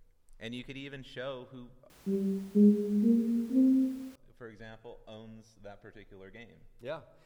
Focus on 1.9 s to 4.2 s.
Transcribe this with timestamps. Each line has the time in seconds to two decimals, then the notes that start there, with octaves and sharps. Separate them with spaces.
2.07 G3
2.55 G#3
3.03 A#3
3.52 C4